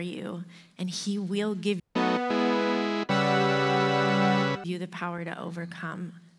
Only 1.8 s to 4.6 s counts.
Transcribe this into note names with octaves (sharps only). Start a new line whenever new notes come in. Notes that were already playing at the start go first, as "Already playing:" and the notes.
F#3 A3 B3 D#4
G#3 E4
C#3 G3 B4 F#5 E6